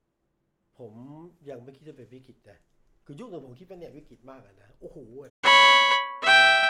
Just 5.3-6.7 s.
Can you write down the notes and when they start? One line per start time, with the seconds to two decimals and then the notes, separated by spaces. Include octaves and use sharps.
5.44 C#5 B5
6.22 E5 G5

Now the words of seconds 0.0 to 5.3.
ผมยังไม่คิดจะเป็นวิกฤตนะคือยุคหนึ่งผมคิดว่าเนี่ยวิกฤตมากอะนะโอ้โห